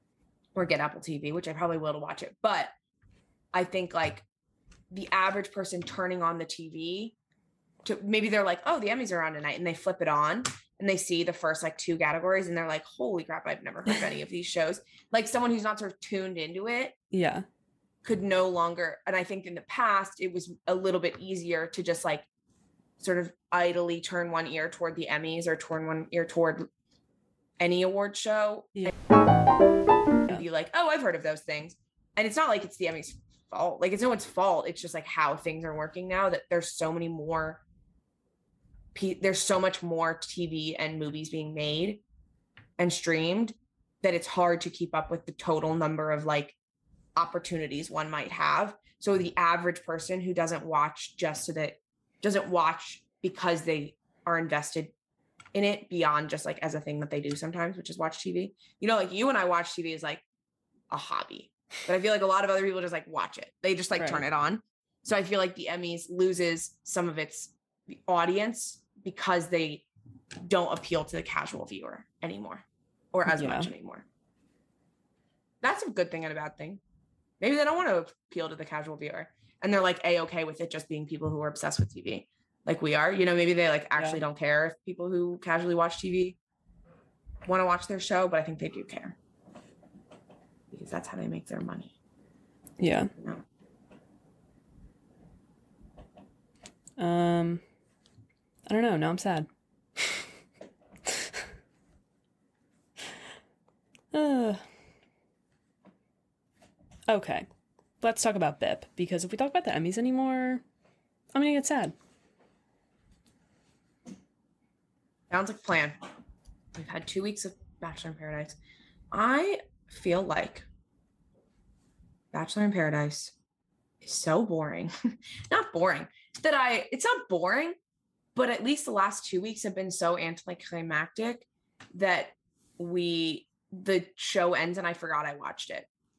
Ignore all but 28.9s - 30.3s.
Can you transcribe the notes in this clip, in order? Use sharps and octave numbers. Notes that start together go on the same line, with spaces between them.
A2 G#3 D#4 G#5 C#6 E6
A1 F#5 G5
G5 A#5 C6
G3 E4 D5
G#4 A5 B5
A#3 D4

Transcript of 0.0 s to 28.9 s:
or get Apple TV, which I probably will to watch it. But I think like the average person turning on the TV to maybe they're like, oh, the Emmys are on tonight, and they flip it on and they see the first like two categories, and they're like, holy crap, I've never heard of any of these shows. Like someone who's not sort of tuned into it Yeah. could no longer and i think in the past it was a little bit easier to just like sort of idly turn one ear toward the emmys or turn one ear toward any award show Yeah.